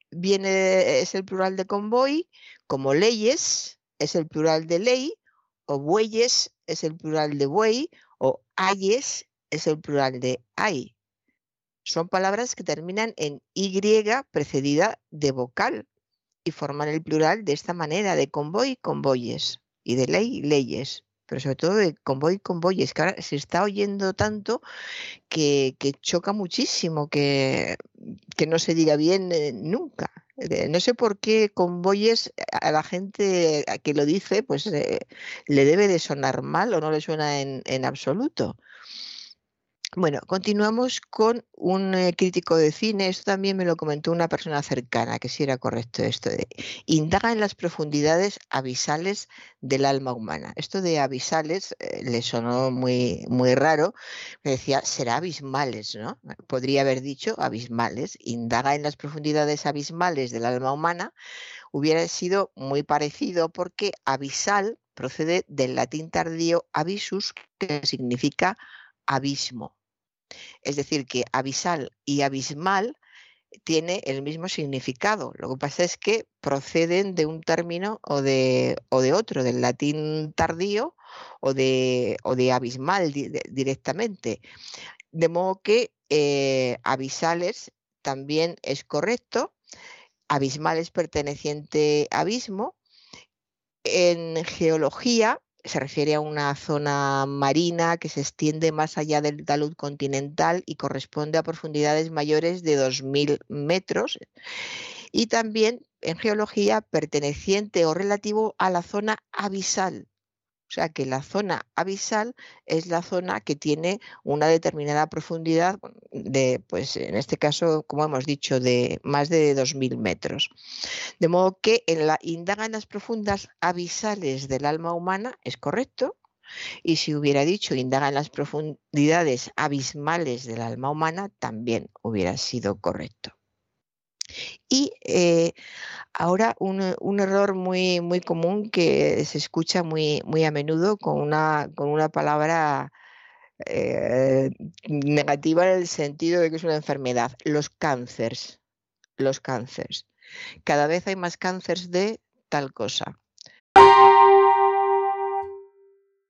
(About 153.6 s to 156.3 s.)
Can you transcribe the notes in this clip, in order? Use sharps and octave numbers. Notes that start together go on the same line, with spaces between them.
G4 A#5 C6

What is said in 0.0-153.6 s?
viene, es el plural de convoy, como leyes es el plural de ley, o bueyes es el plural de buey, o ayes es el plural de ay. Son palabras que terminan en Y precedida de vocal y forman el plural de esta manera, de convoy, convoyes, y de ley, leyes, pero sobre todo de convoy, convoyes, que ahora se está oyendo tanto que, choca muchísimo que, que, no se diga bien eh, nunca. Eh, no sé por qué convoyes a la gente que lo dice, pues eh, le debe de sonar mal o no le suena en, en absoluto. Bueno, continuamos con un eh, crítico de cine. Esto también me lo comentó una persona cercana, que sí era correcto esto de indaga en las profundidades abisales del alma humana. Esto de abisales eh, le sonó muy, muy raro. Me decía, será abismales, ¿no? Podría haber dicho abismales. Indaga en las profundidades abismales del alma humana. Hubiera sido muy parecido porque abisal procede del latín tardío abisus, que significa abismo. Es decir, que abisal y abismal tiene el mismo significado. Lo que pasa es que proceden de un término o de, o de otro, del latín tardío o de, o de abismal directamente. De modo que eh, abisales también es correcto, abismal es perteneciente a abismo. En geología se refiere a una zona marina que se extiende más allá del talud continental y corresponde a profundidades mayores de 2.000 metros. Y también en geología perteneciente o relativo a la zona abisal, o sea que la zona abisal es la zona que tiene una determinada profundidad de, pues en este caso, como hemos dicho, de más de 2.000 metros. De modo que en la indaga en las profundas abisales del alma humana es correcto. Y si hubiera dicho indaga en las profundidades abismales del alma humana, también hubiera sido correcto. Y eh, ahora un, error muy, muy común que se escucha muy, muy a menudo con una, con una palabra eh, negativa en el sentido de que es una enfermedad, los cánceres. Los cánceres. Cada vez hay más cánceres de tal cosa.